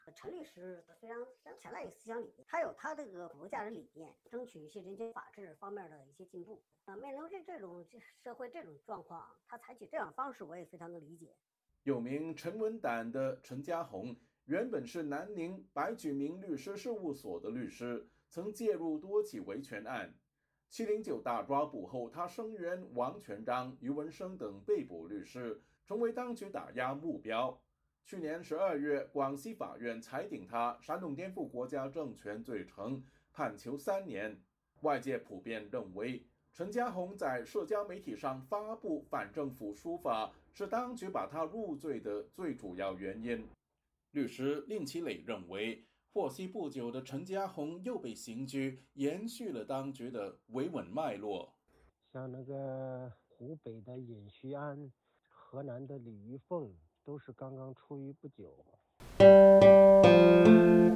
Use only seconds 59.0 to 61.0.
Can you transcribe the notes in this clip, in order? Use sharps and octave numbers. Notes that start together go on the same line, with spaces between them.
G3
G3
F3
A3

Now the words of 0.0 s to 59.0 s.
陈律师非常非常强大的思想理念，他有他这个国家的理念，争取一些人权法治方面的一些进步。啊，面对这这种社会这种状况，他采取这样方式，我也非常的理解。有名陈文胆的陈家红。原本是南宁白举明律师事务所的律师，曾介入多起维权案。七零九大抓捕后，他声援王全章、余文生等被捕律师，成为当局打压目标。去年十二月，广西法院裁定他煽动颠覆国家政权罪成，判囚三年。外界普遍认为，陈家红在社交媒体上发布反政府书法，是当局把他入罪的最主要原因。律师令其磊认为，获悉不久的陈家红又被刑拘，延续了当局的维稳脉络。像那个湖北的尹旭安、河南的李玉凤，都是刚刚出狱不久，